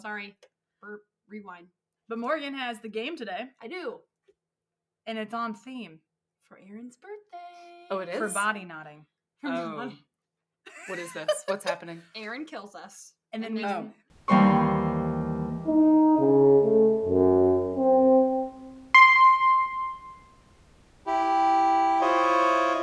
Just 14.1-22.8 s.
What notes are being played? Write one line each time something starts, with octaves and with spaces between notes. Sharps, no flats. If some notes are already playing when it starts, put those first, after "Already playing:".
D#2 E3 G3 C5 C6 C#6
D#4
C#3
A3
F#2
C4
C6
E4 G4
E4 F4 C5 C#5 D#5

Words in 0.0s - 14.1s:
Sorry. Burp. Rewind. But Morgan has the game today, I do and it's on theme for Erin's birthday. Oh, it is? for body nodding. Oh. What is this? What's happening? Erin kills us. And then we Oh.